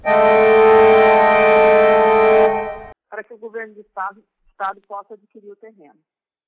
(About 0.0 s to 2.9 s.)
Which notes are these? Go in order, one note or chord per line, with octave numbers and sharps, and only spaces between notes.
D3 G#3 A3 A4 D#5 G5